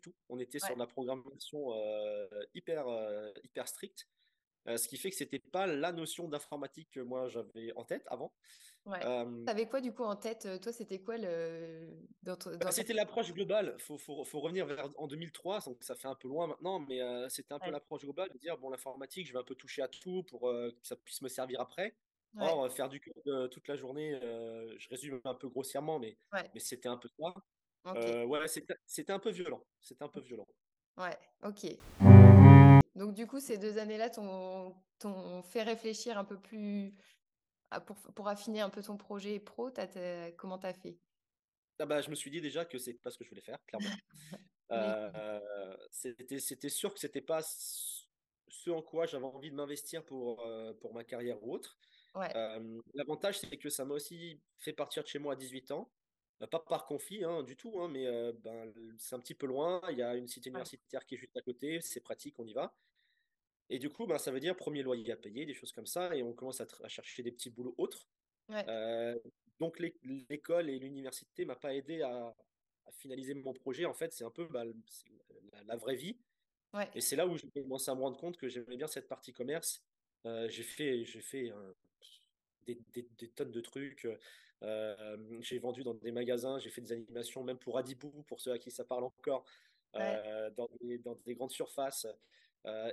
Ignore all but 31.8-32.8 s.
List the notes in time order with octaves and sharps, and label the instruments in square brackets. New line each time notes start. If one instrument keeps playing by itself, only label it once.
[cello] G2 B2
C#3